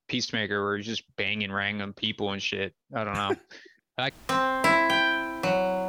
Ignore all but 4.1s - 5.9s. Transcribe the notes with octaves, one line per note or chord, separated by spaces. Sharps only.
C4
E4
G5
F#3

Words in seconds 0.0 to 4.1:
Peacemaker, where he's just banging random people and shit. I don't know. I